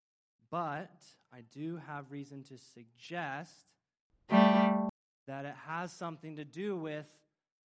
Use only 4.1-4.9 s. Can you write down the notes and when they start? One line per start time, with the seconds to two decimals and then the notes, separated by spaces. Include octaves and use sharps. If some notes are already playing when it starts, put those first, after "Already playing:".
4.30 G3 A3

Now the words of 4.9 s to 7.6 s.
that it has something to do with